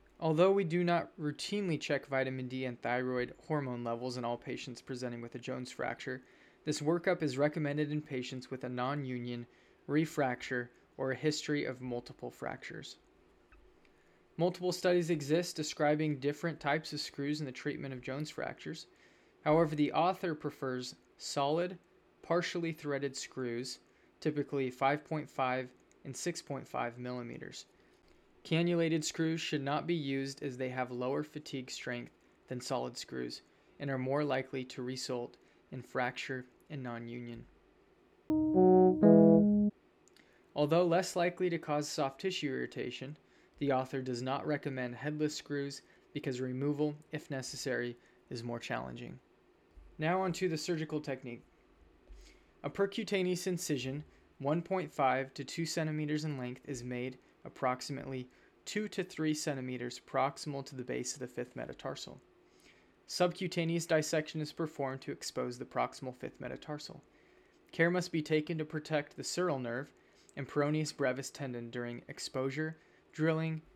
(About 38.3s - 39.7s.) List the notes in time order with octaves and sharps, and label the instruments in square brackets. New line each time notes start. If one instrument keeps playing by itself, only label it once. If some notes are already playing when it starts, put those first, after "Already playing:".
Already playing: [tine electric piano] D#4
[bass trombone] F#3
[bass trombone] E3 [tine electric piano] G#3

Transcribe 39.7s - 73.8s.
Although less likely to cause soft tissue irritation, the author does not recommend headless screws because removal, if necessary, is more challenging. Now, on to the surgical technique. A percutaneous incision, 1.5 to 2 centimeters in length, is made approximately 2 to 3 centimeters proximal to the base of the fifth metatarsal. Subcutaneous dissection is performed to expose the proximal fifth metatarsal. Care must be taken to protect the sural nerve and peroneus brevis tendon during exposure, drilling,